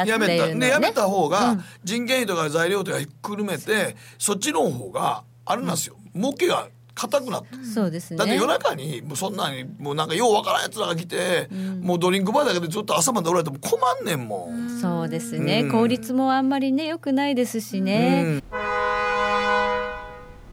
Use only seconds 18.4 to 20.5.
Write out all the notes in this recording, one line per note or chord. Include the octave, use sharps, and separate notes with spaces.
G#3 B4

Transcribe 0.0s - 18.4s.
っていうの、ね、やめた。でやめた方が人件費とか材料とかひっくるめて、そっちの方があれなんですよ、儲けが硬くなってそうですね。だって夜中にもうそんなにもうなんかようわからんやつらが来て、うん、もうドリンクバーだけでずっと朝までおられても困んねんもん。そうですね、うん、効率もあんまりねよくないですしね、